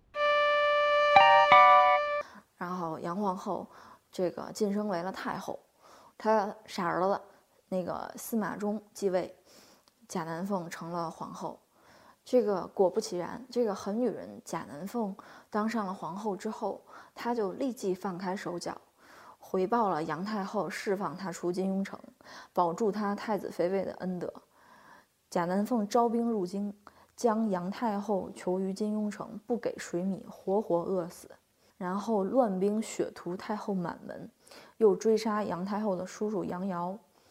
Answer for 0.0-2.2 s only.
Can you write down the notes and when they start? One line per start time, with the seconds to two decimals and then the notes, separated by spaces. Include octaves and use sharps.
0.17 D5
1.16 G5 A#5
1.52 F#5 B5 D6